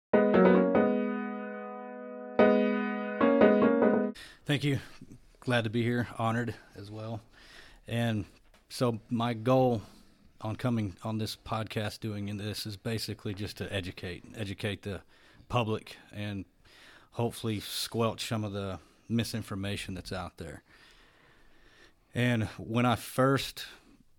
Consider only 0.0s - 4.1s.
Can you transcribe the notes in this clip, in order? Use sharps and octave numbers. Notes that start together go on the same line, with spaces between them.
G#3 B3
F#3 A#3
B3
A#3 C#4
G#3 B3
G#3 B3
A#3 C#4
G#3 B3
A#3 C#4
G#3 B3
B3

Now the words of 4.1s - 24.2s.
Thank you. Glad to be here. Honored as well. And so my goal on coming on this podcast doing this is basically just to educate, educate the public and hopefully squelch some of the misinformation that's out there. And when I first